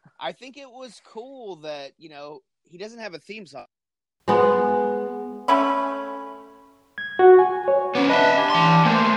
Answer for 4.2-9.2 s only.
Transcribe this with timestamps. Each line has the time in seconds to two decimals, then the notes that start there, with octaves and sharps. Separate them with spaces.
4.28 G#3 B3
5.48 A3 C#4 B5
6.98 G#6
7.19 F#4
7.39 G#5
7.68 C#5
7.95 B3 C#4 D6
8.09 D4 B4 D#5 E5 B5
8.38 D4 G4 G#5
8.50 E3 C6
8.85 A3 A#3 C5